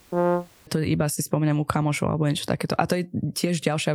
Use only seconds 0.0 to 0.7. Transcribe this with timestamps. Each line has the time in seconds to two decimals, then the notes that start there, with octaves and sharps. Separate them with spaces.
0.13 F3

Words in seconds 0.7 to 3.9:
to iba si spomeniem u kamošov alebo niečo takéto. A to je tiež ďalšia